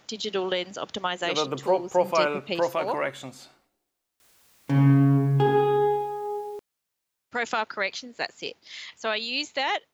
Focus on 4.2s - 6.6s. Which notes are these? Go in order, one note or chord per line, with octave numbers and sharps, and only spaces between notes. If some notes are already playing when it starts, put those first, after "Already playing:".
C#3
G#4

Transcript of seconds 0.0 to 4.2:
Digital lens optimization the, the pro- profile profile corrections.